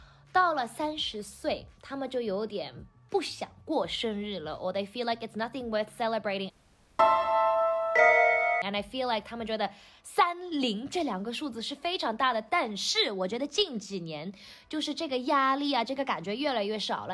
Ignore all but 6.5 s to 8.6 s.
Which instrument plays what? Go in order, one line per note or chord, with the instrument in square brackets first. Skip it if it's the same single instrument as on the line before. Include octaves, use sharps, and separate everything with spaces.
[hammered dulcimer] E5 [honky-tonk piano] A5 C6
[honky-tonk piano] A#4 D#5 F5 [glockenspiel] B6 C#7